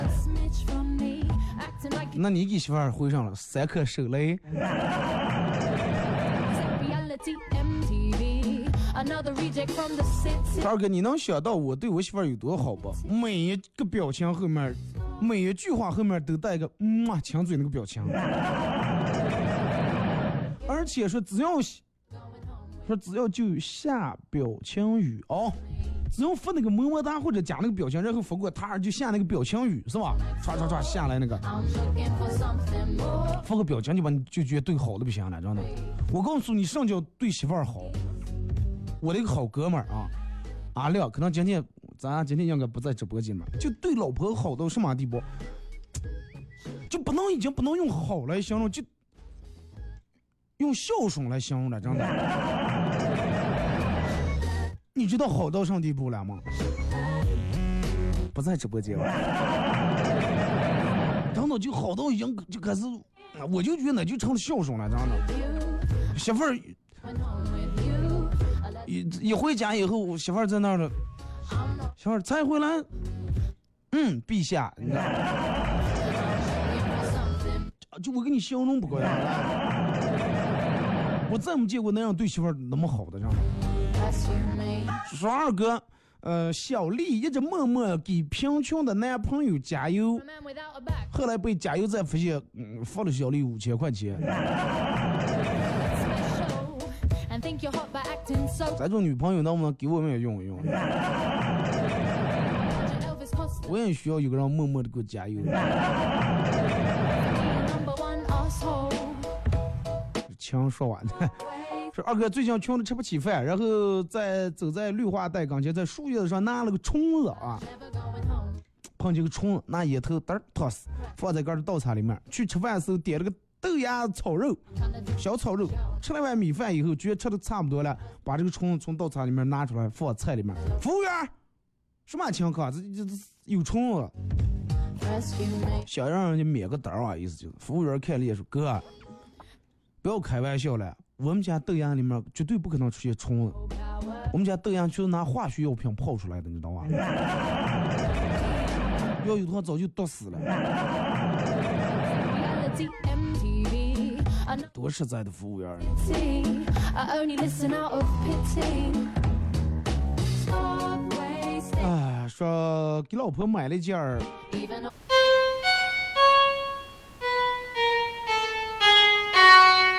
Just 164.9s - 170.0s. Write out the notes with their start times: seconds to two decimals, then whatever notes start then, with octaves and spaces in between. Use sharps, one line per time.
165.10 C5
165.63 F#5
166.16 C#5
167.22 B4
167.75 A#4
168.27 A4
168.81 G#4
169.33 F#4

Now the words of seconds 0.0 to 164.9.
那你给媳妇儿回上了三颗手雷.二哥，你能想到我对我媳妇儿有多好不？每一个表情后面，每一句话后面都带一个嗯啊亲嘴那个表情，而且说只要说只要就下表情语哦，只要发那个么么哒或者加那个表情，然后发过他就下那个表情语是吧？唰唰唰下来那个.发个表情就把你就觉得对好的不行了，真的。我告诉你，上叫对媳妇儿好。我的一个好哥们儿啊，阿亮，可能今天咱今天应该不在直播间嘛，就对老婆好到什么地步，就不能已经不能用好来形容，就用孝顺来形容了，真的。你知道好到什么地步了吗？不在直播间了，真的就好到已经就开始，我就觉得那就成了孝顺了，真的。媳妇儿一一回家以后，媳妇儿在那儿了，媳妇儿再回来，嗯，陛下，你知道吗？就我给你形容不过呀，我再没见过那样对媳妇儿那么好的，知道吗？说二哥，呃，小丽一直默默给贫穷的男朋友加油，后来被加油站发现，嗯，罚了小丽五千块钱。这种女朋友能不能给我们也用一用？我也需要有个人默默的给我加油。枪说完了。说二哥最近穷的吃不起饭，然后在走在绿化带跟前，在树叶子上拿了个虫子啊，碰见个虫子，拿烟头嘚儿托死，放在个儿稻草里面。去吃饭的时候点了个豆芽炒肉，小炒肉。吃了碗米饭以后，觉得吃的差不多了，把这个虫子从稻草里面拿出来放菜里面。服务员，什么情况？这这这有虫子，想让人家免个单啊，意思就是。服务员看了眼说：“哥，不要开玩笑了。”我们家豆芽里面绝对不可能出现虫子，我们家豆芽就是拿化学药品泡出来的，你知道吧？要有的话早就毒死了。多实在的服务员！哎，说给老婆买了件